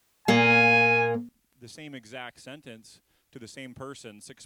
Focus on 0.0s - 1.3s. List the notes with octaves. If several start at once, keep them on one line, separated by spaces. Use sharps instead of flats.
A#2 A#3 G#5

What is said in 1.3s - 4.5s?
the same exact sentence to the same person 6